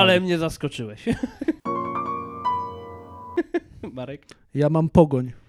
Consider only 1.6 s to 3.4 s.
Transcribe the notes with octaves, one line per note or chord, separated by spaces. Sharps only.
A#2 F3 A#3 C#4 C#6
C6
C#6
D6
C#6
B5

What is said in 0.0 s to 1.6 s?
Ale mnie zaskoczyłeś.